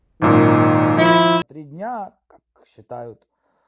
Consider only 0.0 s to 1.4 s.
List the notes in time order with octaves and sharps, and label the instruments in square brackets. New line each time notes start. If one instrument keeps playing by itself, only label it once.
[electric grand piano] G#1 F#2 A#2 [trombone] D#3
[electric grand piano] F3 [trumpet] E4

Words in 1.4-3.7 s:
три дня, как считают,